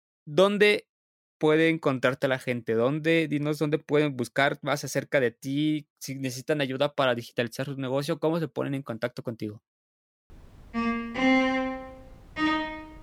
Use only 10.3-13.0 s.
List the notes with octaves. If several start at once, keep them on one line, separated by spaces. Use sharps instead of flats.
A#3
C4
D#4